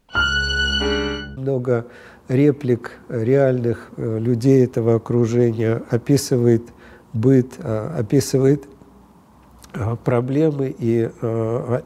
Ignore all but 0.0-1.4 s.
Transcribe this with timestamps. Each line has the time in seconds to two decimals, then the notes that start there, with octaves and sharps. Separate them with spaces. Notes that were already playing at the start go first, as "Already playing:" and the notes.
0.15 C#2 F6 F#6
0.80 C#3 G3 D4